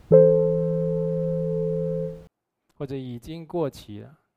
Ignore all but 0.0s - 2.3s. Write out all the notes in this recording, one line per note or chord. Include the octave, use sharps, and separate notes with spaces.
E3 A4 C5